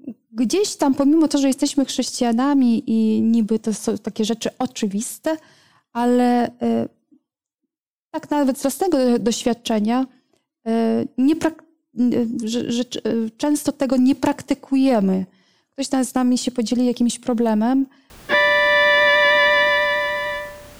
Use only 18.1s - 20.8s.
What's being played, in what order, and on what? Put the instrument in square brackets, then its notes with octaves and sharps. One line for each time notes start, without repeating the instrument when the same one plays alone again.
[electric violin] D5 B5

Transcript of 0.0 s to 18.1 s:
gdzieś tam, pomimo to, że jesteśmy chrześcijanami i niby to są takie rzeczy oczywiste, ale y, tak nawet z własnego doświadczenia nie prak- że, że często tego nie praktykujemy. Ktoś z nami się podzieli jakimś problemem,